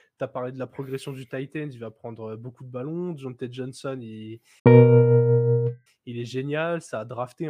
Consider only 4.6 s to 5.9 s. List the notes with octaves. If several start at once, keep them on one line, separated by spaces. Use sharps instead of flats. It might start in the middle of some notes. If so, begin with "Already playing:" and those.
B2 A#4